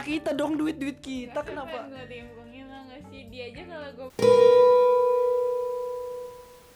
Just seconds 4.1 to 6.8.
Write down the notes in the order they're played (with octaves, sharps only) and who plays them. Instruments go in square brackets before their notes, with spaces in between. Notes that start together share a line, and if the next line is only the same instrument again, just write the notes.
[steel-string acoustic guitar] A#4 B4